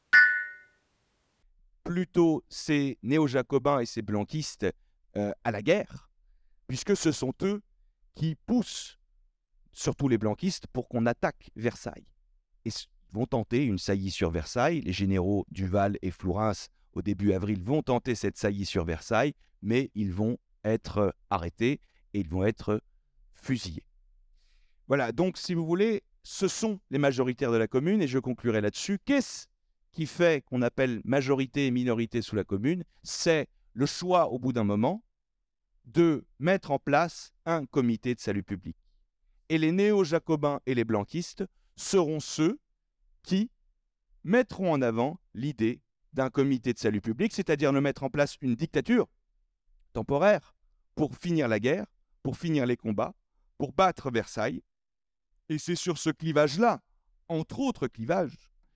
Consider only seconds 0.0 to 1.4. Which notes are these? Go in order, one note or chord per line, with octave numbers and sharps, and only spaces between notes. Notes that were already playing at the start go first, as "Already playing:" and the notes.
F#6 A6 A#6 C7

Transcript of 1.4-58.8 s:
plutôt ces néo-jacobins et ces blanquistes euh, à la guerre, puisque ce sont eux qui poussent, surtout les blanquistes, pour qu'on attaque Versailles. Et vont tenter une saillie sur Versailles. Les généraux Duval et Flourens, au début avril, vont tenter cette saillie sur Versailles, mais ils vont être arrêtés et ils vont être fusillés. Voilà, donc si vous voulez, ce sont les majoritaires de la commune et je conclurai là-dessus. Qu'est-ce qui fait qu'on appelle majorité et minorité sous la commune? C'est le choix au bout d'un moment de mettre en place un comité de salut public. Et les néo-jacobins et les blanquistes seront ceux qui mettront en avant l'idée d'un comité de salut public, c'est-à-dire de mettre en place une dictature temporaire pour finir la guerre, pour finir les combats, pour battre Versailles. Et c'est sur ce clivage-là, entre autres clivages,